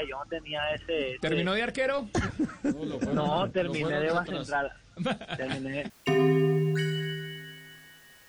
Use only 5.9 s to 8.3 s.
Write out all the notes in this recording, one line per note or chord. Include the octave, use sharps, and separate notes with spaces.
D#3 C4 G4 C#7 F7
F#6 G#6 A#6 C#7 F#7